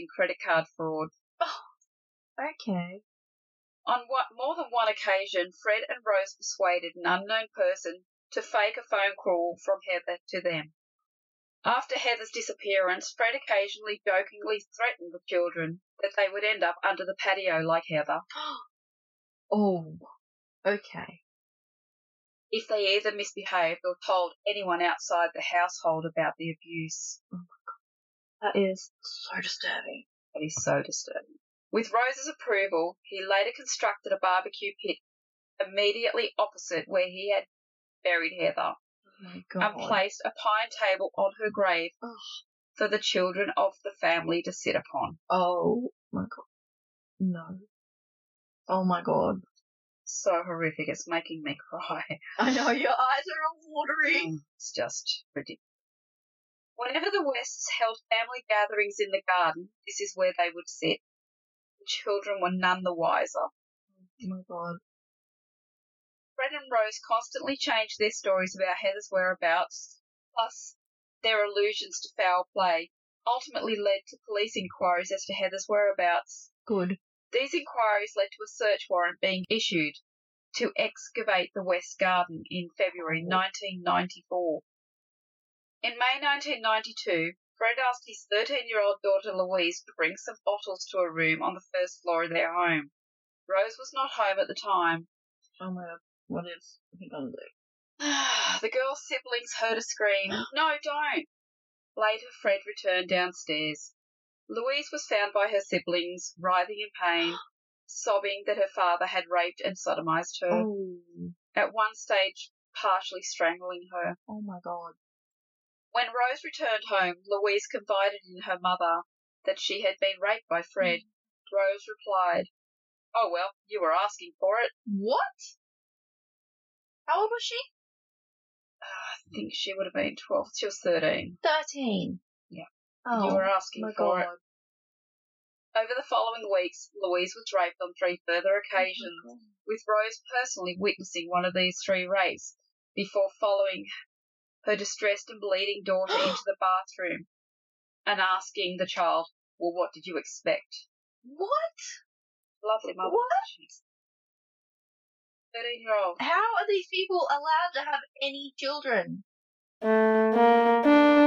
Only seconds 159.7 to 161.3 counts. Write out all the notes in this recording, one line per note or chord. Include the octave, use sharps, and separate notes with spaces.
A3
A#3
D4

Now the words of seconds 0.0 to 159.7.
in credit card fraud. Oh, okay. On what, more than one occasion, Fred and Rose persuaded an unknown person to fake a phone call from Heather to them. After Heather's disappearance, Fred occasionally jokingly threatened the children that they would end up under the patio like Heather Oh. Okay. If they either misbehaved or told anyone outside the household about the abuse. Oh that is so disturbing. That is so disturbing. With Rose's approval, he later constructed a barbecue pit immediately opposite where he had buried Heather. Oh my god. and placed a pine table on her grave Ugh. for the children of the family to sit upon. Oh my god. No. Oh my god. So horrific, it's making me cry. I know your eyes are all watery. Mm, It's just ridiculous. Whenever the Wests held family gatherings in the garden, this is where they would sit. The children were none the wiser. Oh my god. Fred and Rose constantly changed their stories about Heather's whereabouts, plus their allusions to foul play, ultimately led to police inquiries as to Heather's whereabouts. Good. These inquiries led to a search warrant being issued to excavate the West Garden in February 1994. In May 1992, Fred asked his 13 year old daughter Louise to bring some bottles to a room on the first floor of their home. Rose was not home at the time. Oh my god. What is he gonna do? the girl's siblings heard a scream. No, don't! Later, Fred returned downstairs. Louise was found by her siblings, writhing in pain, sobbing that her father had raped and sodomized her, Oh, at one stage partially strangling her. oh my god. When Rose returned home, Louise confided in her mother that she had been raped by Fred. Rose replied, Oh, well, you were asking for it. What? How old was she? Uh, I think she would have been 12. She was 13. 13. Oh, you were asking for god. it. Over the following weeks, Louise was raped on three further oh occasions, Oh with Rose personally witnessing one of these three rapes before following her distressed and bleeding daughter into the bathroom and asking the child, Well, what did you expect? What? Lovely mother. What? 13 year old. How are these people allowed to have any children?